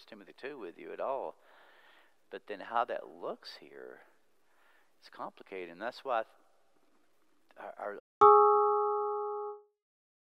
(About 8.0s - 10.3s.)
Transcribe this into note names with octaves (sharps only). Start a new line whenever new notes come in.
G#4 G#5 C#6 D#6 E6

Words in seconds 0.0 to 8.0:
Timothy 2 with you at all. But then how that looks here it's complicated, and that's why our,